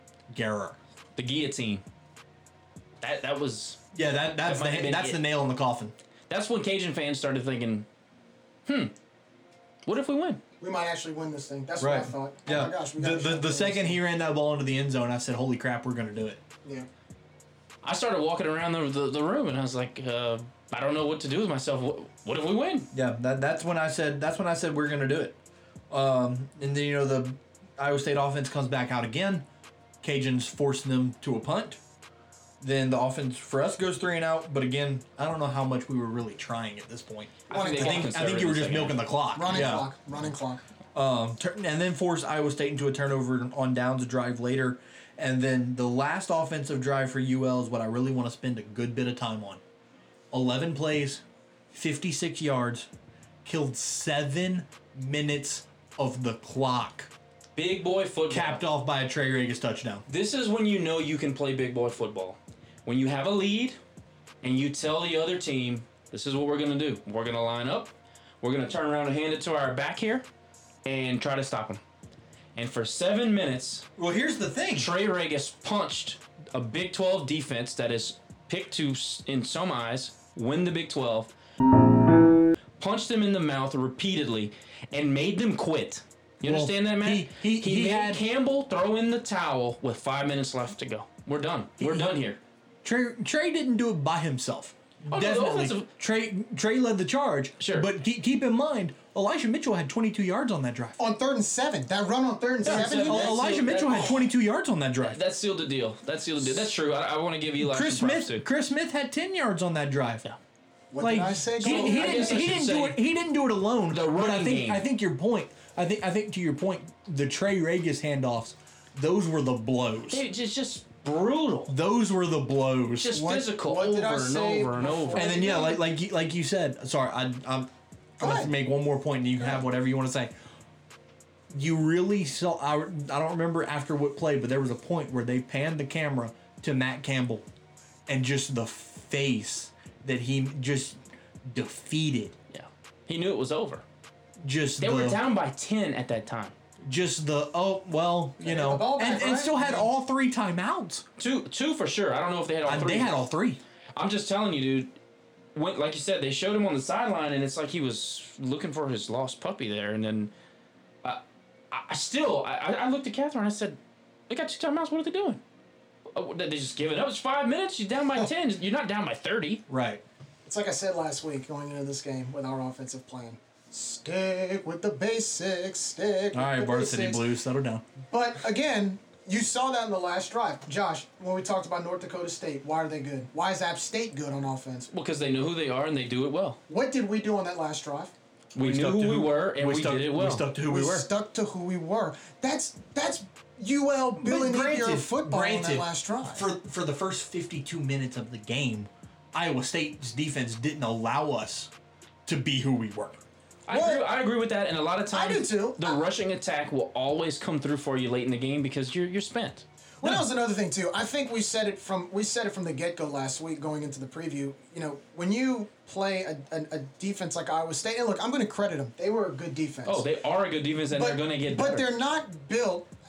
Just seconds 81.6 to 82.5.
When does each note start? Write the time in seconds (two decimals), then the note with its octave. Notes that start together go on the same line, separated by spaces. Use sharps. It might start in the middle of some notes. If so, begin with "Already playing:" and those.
Already playing: C3 A#5
81.72 A#1
82.07 E3